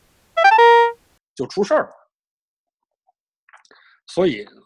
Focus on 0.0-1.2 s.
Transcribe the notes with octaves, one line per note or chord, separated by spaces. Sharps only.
E5
G5
A5
A#4